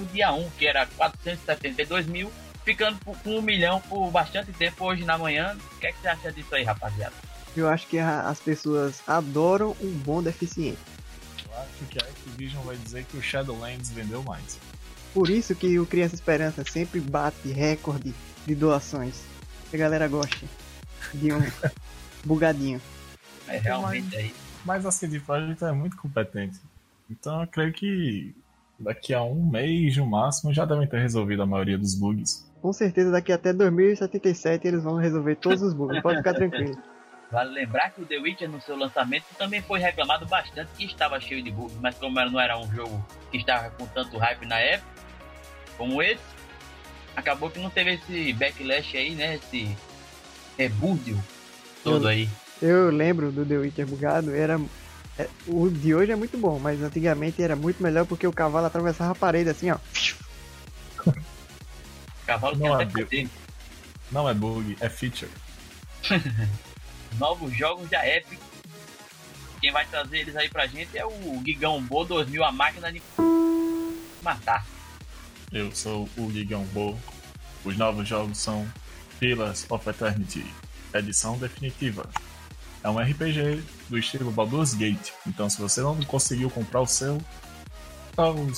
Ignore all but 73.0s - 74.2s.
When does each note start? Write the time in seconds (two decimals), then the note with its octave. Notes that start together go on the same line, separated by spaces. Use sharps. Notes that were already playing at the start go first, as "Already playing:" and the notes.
73.19 E4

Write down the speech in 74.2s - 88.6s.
matar. Eu sou o Gigão Bo. Os novos jogos são Pillars of Eternity, edição definitiva. É um RPG do estilo Baldur's Gate. Então, se você não conseguiu comprar o seu, vamos